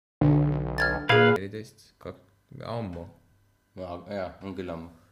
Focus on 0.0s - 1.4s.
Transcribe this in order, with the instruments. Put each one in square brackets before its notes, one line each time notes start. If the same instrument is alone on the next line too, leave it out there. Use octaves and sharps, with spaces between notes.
[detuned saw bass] B1 [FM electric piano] D3
[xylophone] F6 G#6 A6
[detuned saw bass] A#2 [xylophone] G#4 G#6 [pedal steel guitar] B4 F5